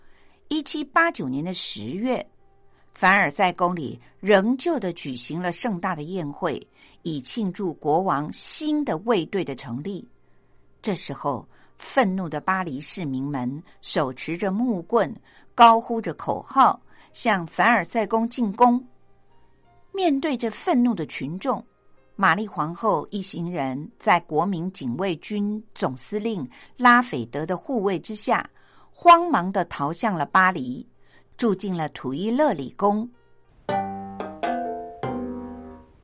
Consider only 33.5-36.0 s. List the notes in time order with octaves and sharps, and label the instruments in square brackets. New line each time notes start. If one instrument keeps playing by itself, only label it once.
[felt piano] G2 [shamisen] D4 [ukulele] B4 E5 G5
[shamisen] D#3
[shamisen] E3 B3 [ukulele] B4 C5 F5
[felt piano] A4
[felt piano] D#2 G3 B3 [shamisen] C4 [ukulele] A#4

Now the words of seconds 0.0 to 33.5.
一七八九年的十月。凡尔赛宫里仍旧的举行了盛大的宴会，以庆祝国王新的卫队的成立。这时候，愤怒的巴黎市民们手持着木棍，高呼着口号，向凡尔赛宫进攻。面对着愤怒的群众，玛丽皇后一行人在国民警卫军总司令拉斐德的护卫之下，慌忙的逃向了巴黎。住进了土伊勒里宫，